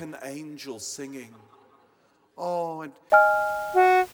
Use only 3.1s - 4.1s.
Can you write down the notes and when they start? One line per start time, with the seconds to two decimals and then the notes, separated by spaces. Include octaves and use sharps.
3.12 D#5 G#5 F6
3.75 F#4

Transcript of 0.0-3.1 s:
an angel singing. Oh, and,